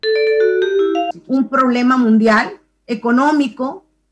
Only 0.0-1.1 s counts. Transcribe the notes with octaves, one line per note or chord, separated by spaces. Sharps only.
A4
D5
A4
F#4
G4
E4
F5